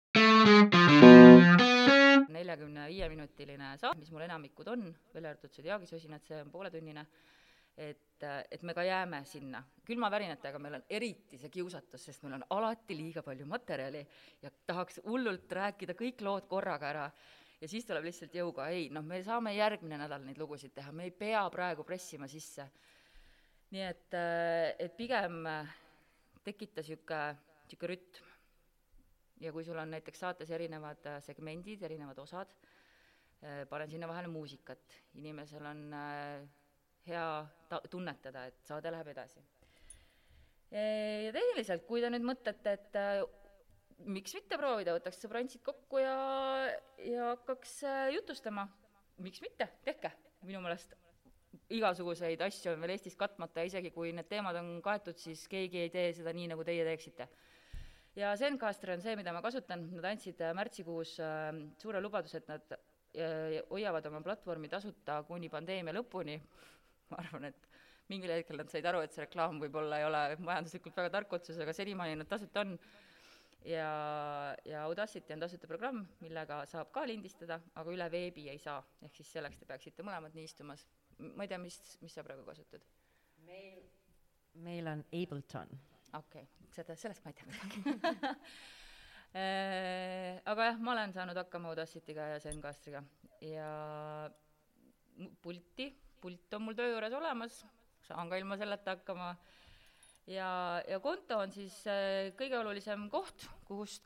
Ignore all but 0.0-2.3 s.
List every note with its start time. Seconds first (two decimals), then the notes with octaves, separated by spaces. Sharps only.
0.16 A3
0.46 G#3
0.74 F3
0.88 D3
1.02 B2 F3
1.59 B3
1.88 C#4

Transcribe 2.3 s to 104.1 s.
on neljakümne viie minutiline saade, mis mul enamikud on, välja arvatud et see on pooletunnine, et, et me ka jääme sinna. külmavärinatega meil on eriti see kiusatus, sest meil on alati liiga palju materjali ja tahaks hullult rääkida kõik lood korraga ära ja siis tuleb lihtsalt jõuga, ei noh, me saame järgmine nädal neid lugusid teha, me ei pea praegu pressima sisse. nii et, et pigem tekita niisugune, niisugune rütm ja kui sul on näiteks saates erinevad äh, segmendid, erinevad osad, äh, panen sinna vahele muusikat, inimesel on äh, hea ta-, tunnetada, et saade läheb edasi. ja tehniliselt, kui te nüüd mõtlete, et miks mitte proovida, võtaks sõbrantsid kokku ja, ja hakkaks jutustama, miks mitte, tehke, minu meelest igasuguseid asju on veel Eestis katmata ja isegi kui need teemad on kaetud, siis keegi ei tee seda nii, nagu teie teeksite. Ja Zencaster on see, mida ma kasutan, nad andsid äh, märtsikuus äh, suure lubaduse, et nad äh, hoiavad oma platvormi tasuta kuni pandeemia lõpuni, ma arvan, et mingil hetkel nad said aru, et see reklaam võib-olla ei ole majanduslikult väga tark otsus, aga senimaani nad tasuta on. ja, ja Audacity on tasuta programm, millega saab ka lindistada, aga üle veebi ei saa, ehk siis selleks te peaksite mõlemad nii istumas. ma ei tea, mis, mis sa praegu kasutad? meil, meil on Ableton okei okay., seda, sellest ma ei tea midagi äh, aga jah, ma olen saanud hakkama Audacity'ga ja Zencastriga ja pulti, pult on mul töö juures olemas, saan ka ilma selleta hakkama. ja, ja konto on siis äh, kõige olulisem koht, kust